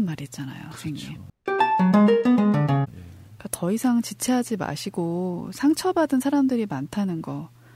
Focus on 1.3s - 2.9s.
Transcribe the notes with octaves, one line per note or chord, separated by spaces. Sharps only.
G4
A5
F#3
G#3
A#4
B3
G#3
D3
C#3